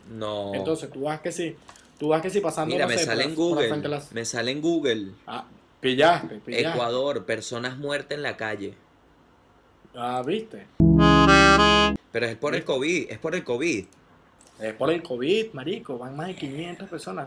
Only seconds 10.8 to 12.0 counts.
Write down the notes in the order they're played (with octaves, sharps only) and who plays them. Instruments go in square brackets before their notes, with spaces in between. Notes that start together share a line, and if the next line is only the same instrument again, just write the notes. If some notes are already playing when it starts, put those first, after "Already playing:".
Already playing: [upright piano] C#2 C#3 E3
[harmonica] G#3
G3
G#3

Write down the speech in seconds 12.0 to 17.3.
Pero es por el ¿Viste? COVID, es por el COVID. Es por el COVID, marico. Van más de 500 personas.